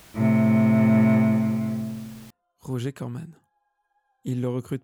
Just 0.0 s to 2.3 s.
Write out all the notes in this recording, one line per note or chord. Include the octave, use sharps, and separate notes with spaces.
A2 C3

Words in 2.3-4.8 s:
Roger Corman. Il le recrute